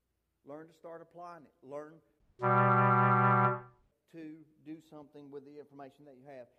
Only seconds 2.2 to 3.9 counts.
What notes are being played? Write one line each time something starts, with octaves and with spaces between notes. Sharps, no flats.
B2 G3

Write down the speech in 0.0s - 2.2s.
Learn to start applying it. Learn